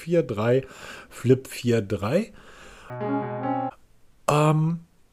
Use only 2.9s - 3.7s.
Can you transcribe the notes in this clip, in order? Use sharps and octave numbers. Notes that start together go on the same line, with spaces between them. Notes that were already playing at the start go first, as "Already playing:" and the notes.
Already playing: B2
G#3
C#4
B2
C4
C#4